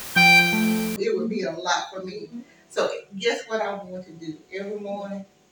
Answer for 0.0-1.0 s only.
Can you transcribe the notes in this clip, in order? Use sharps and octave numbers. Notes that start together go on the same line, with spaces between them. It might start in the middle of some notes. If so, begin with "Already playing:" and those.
F3 G5
A3